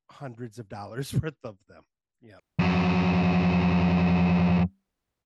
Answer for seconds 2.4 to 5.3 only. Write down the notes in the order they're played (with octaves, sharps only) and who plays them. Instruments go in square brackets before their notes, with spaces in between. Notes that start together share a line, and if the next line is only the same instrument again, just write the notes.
[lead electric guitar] F2 F#3